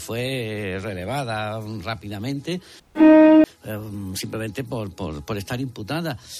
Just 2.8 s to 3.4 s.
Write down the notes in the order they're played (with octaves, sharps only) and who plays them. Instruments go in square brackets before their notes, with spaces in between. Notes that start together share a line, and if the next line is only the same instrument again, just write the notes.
[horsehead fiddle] D#4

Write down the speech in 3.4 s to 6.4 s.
eh, simplemente por, por, por estar imputada.